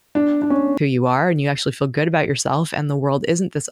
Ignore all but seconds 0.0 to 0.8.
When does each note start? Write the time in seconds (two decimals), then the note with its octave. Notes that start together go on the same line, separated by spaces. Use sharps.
0.15 D4
0.42 D4
0.50 C#4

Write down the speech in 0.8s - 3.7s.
who you are and you actually feel good about yourself and the world isn't this